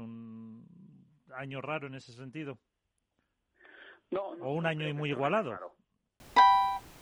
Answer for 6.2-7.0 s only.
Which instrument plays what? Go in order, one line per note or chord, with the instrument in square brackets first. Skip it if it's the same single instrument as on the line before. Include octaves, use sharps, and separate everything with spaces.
[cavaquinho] G5 B5